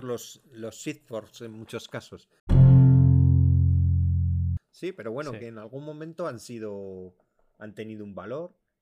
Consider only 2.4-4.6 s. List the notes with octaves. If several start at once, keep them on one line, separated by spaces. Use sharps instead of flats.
F2 C3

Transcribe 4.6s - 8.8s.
Sí, pero bueno, que en algún momento han sido. han tenido un valor.